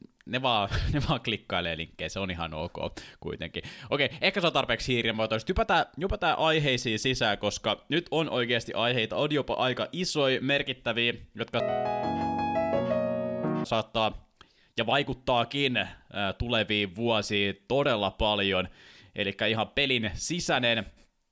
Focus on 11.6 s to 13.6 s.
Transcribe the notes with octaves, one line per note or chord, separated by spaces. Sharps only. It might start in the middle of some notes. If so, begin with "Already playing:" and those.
Already playing: B2 G#3 D#5 E5
F#5
G#5
F#2 E3 A#3 G#5
G#5
G#5
E5
B2 F#3 A#3 C#5
D#5
D#3 F#3 A#3